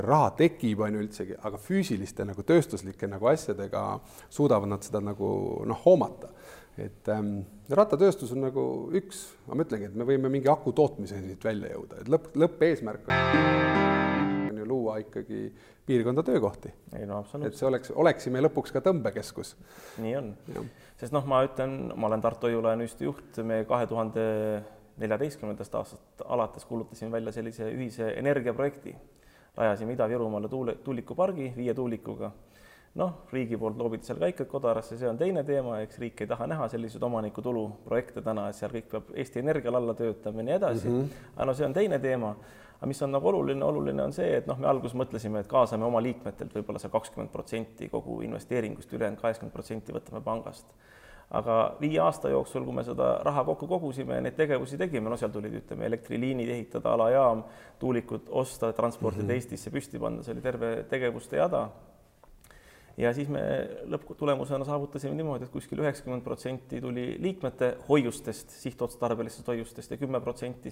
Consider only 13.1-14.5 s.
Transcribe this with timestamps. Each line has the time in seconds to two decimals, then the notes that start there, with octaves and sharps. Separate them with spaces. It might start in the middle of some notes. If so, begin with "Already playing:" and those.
Already playing: F2 C3
13.33 D#3
13.75 G3
14.17 D3